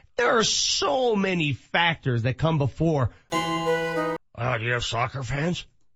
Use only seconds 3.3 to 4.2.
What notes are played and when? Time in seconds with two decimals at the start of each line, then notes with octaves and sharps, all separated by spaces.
3.32 E3 C6
3.65 B4
3.96 D#4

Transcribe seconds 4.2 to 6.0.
uh, do you have soccer fans?